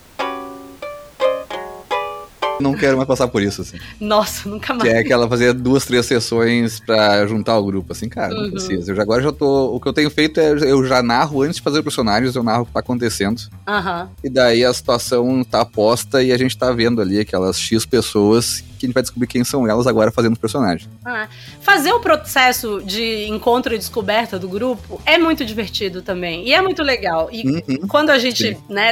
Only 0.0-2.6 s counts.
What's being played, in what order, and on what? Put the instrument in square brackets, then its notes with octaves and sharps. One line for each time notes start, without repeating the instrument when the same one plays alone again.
[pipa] C#4 F#4 G4 B4
D5
C#4 C5 D5 D#5
F#3 G#3
G#4 B4 D5
G4 A4 D5 C6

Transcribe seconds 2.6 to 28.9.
não quero mais passar por isso, assim. Nossa, nunca mais. Que é aquela fazer duas, três sessões pra juntar o grupo, assim, cara, uhum. não precisa. Eu já, agora já tô. O que eu tenho feito é eu já narro antes de fazer personagens, eu narro o que tá acontecendo. Uhum. E daí a situação tá posta e a gente tá vendo ali aquelas X pessoas que a gente vai descobrir quem são elas agora fazendo os personagens. Ah, fazer o processo de encontro e descoberta do grupo é muito divertido também. E é muito legal. E uhum, quando a gente, sim. né,